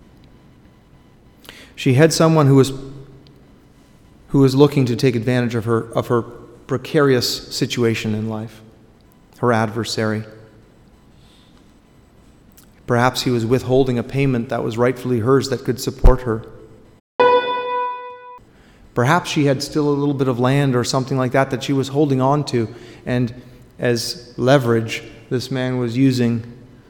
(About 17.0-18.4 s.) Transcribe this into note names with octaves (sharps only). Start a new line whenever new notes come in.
B4